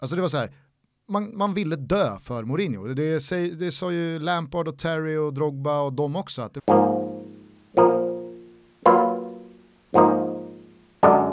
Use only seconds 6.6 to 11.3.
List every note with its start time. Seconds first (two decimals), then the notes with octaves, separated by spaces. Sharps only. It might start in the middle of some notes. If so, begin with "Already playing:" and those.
6.68 G#2 F3 A#3
7.77 A#2 F3 A#3
8.86 F#3 A#3 F4 B4
9.94 G#2 F3 A#3 D#4
11.03 F#2 D3 G#3 D4